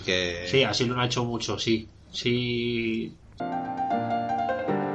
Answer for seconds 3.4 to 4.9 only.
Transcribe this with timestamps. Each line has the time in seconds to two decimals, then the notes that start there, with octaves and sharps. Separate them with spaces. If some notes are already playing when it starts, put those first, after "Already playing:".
Already playing: C3 F3 A#3 D4 F5
3.52 G5
3.65 G5
3.77 G5
3.90 A#2 A#3 D4 F5
4.10 F5
4.29 G5
4.38 F5
4.49 C5
4.59 C5
4.68 D3 G3 D4 A#4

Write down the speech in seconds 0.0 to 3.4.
que... Sí, así lo ha hecho mucho, sí. Sí.